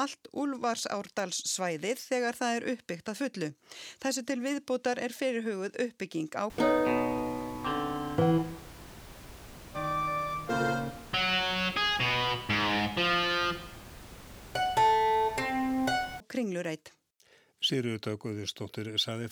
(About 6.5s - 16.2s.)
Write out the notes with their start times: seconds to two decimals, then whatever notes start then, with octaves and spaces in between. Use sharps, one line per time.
6.58 B3 D#4 A4 B4 C#5
6.87 B2
7.65 D3 C4 D6
8.18 E3 B4 F#5
9.75 D#3 D5 D6
10.07 D5
10.49 A#2 C#3 F4 A4 A#4 C5 F5
11.14 F#3
11.77 G#4
12.00 B2
12.50 G#2
12.97 F3
14.55 F#5
14.77 A3
15.38 C4
15.87 F#5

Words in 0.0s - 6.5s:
allt Úlvars árdals svæðið þegar það er uppbyggt að fullu. Þessu til viðbútar er fyrirhugud uppbygging á